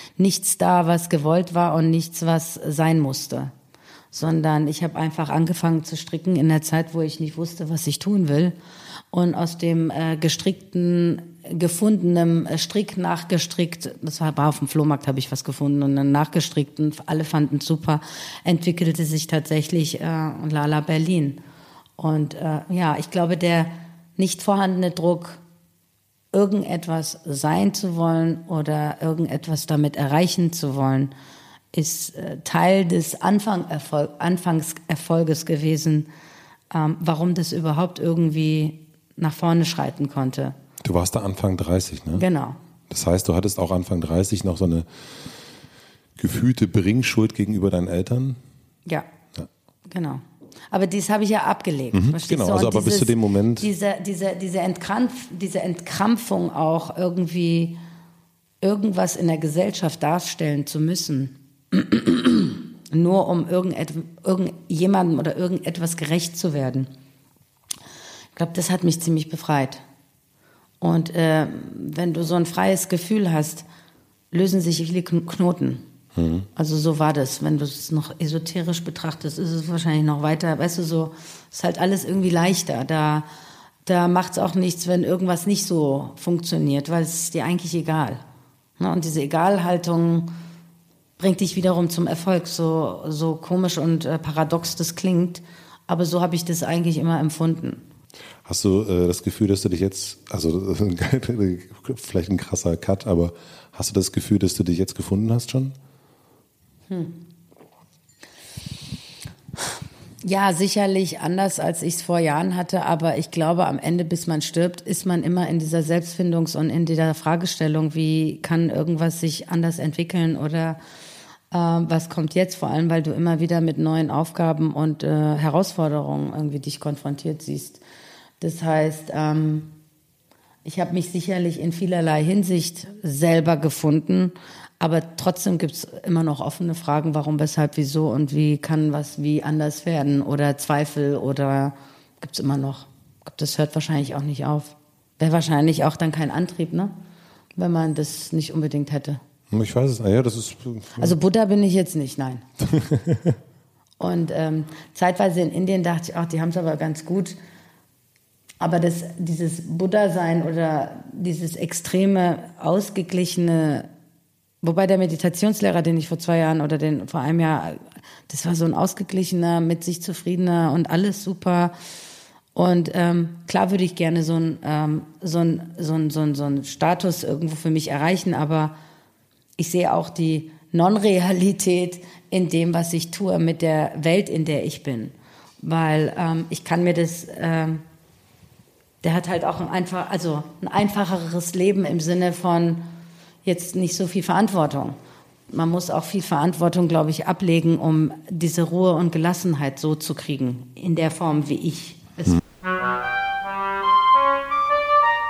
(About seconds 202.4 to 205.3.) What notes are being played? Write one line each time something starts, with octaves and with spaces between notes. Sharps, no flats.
F#3
B2
G5
G3
C6
C#4
D6
D5
A#5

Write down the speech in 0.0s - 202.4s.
nichts da, was gewollt war und nichts, was sein musste. Sondern ich habe einfach angefangen zu stricken in der Zeit, wo ich nicht wusste, was ich tun will und aus dem äh, gestrickten, gefundenem äh, Strick nachgestrickt, das war, auf dem Flohmarkt, habe ich was gefunden und dann nachgestrickten, alle fanden super, entwickelte sich tatsächlich äh, Lala Berlin. Und äh, ja, ich glaube, der nicht vorhandene Druck, irgendetwas sein zu wollen oder irgendetwas damit erreichen zu wollen, ist äh, Teil des Anfang Erfolg, Anfangserfolges gewesen, ähm, warum das überhaupt irgendwie nach vorne schreiten konnte. Du warst da Anfang 30, ne? Genau. Das heißt, du hattest auch Anfang 30 noch so eine gefühlte Bringschuld gegenüber deinen Eltern? Ja, ja. genau. Aber dies habe ich ja abgelegt. Mhm, genau, also aber dieses, bis zu dem Moment. Diese, diese, diese, Entkrampf, diese Entkrampfung auch irgendwie irgendwas in der Gesellschaft darstellen zu müssen, nur um irgendjemandem oder irgendetwas gerecht zu werden glaube, das hat mich ziemlich befreit. Und äh, wenn du so ein freies Gefühl hast, lösen sich viele Knoten. Mhm. Also so war das. Wenn du es noch esoterisch betrachtest, ist es wahrscheinlich noch weiter. Weißt du, so ist halt alles irgendwie leichter. Da, da macht es auch nichts, wenn irgendwas nicht so funktioniert, weil es ist dir eigentlich egal. Ne? Und diese Egalhaltung bringt dich wiederum zum Erfolg. So, so komisch und äh, paradox das klingt, aber so habe ich das eigentlich immer empfunden. Hast du äh, das Gefühl, dass du dich jetzt, also vielleicht ein krasser Cut, aber hast du das Gefühl, dass du dich jetzt gefunden hast schon? Hm. Ja, sicherlich anders, als ich es vor Jahren hatte, aber ich glaube, am Ende, bis man stirbt, ist man immer in dieser Selbstfindungs- und in dieser Fragestellung, wie kann irgendwas sich anders entwickeln oder äh, was kommt jetzt, vor allem, weil du immer wieder mit neuen Aufgaben und äh, Herausforderungen irgendwie dich konfrontiert siehst. Das heißt, ähm, ich habe mich sicherlich in vielerlei Hinsicht selber gefunden, aber trotzdem gibt es immer noch offene Fragen, warum, weshalb, wieso und wie kann was wie anders werden oder Zweifel oder gibt es immer noch. Das hört wahrscheinlich auch nicht auf. Wäre wahrscheinlich auch dann kein Antrieb, ne? Wenn man das nicht unbedingt hätte. Ich weiß es, ja, das ist. Also Buddha bin ich jetzt nicht, nein. und ähm, zeitweise in Indien dachte ich, ach, die haben es aber ganz gut aber das, dieses Buddha-Sein oder dieses extreme, ausgeglichene, wobei der Meditationslehrer, den ich vor zwei Jahren oder den vor einem Jahr, das war so ein ausgeglichener, mit sich zufriedener und alles super. Und ähm, klar würde ich gerne so ein, ähm, so, so, ein, so, ein, so ein Status irgendwo für mich erreichen, aber ich sehe auch die Non-Realität in dem, was ich tue, mit der Welt, in der ich bin. Weil ähm, ich kann mir das... Ähm, der hat halt auch ein einfach, also ein einfacheres Leben im Sinne von jetzt nicht so viel Verantwortung. Man muss auch viel Verantwortung, glaube ich, ablegen, um diese Ruhe und Gelassenheit so zu kriegen, in der Form, wie ich es mhm.